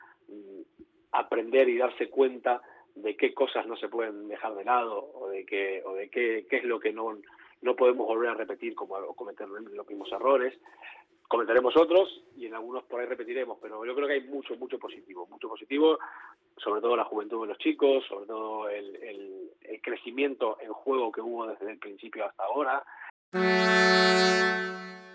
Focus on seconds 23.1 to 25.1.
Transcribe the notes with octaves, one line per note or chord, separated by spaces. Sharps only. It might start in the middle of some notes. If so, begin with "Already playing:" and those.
F#3 A3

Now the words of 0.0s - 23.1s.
mm, aprender y darse cuenta de qué cosas no se pueden dejar de lado o de qué o de qué, qué es lo que no no podemos volver a repetir como cometer los mismos errores. Cometeremos otros y en algunos por ahí repetiremos pero yo creo que hay mucho mucho positivo mucho positivo sobre todo la juventud de los chicos sobre todo el, el, el crecimiento en juego que hubo desde el principio hasta ahora.